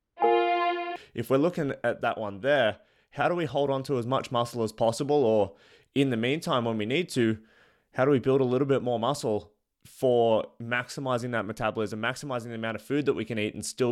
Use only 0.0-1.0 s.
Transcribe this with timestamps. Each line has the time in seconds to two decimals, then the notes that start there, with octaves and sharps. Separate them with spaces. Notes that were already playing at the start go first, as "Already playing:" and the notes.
0.22 F4 A#4 G#5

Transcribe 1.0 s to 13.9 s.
if we're looking at that one there, how do we hold on to as much muscle as possible or in the meantime when we need to, how do we build a little bit more muscle for maximizing that metabolism, maximizing the amount of food that we can eat and still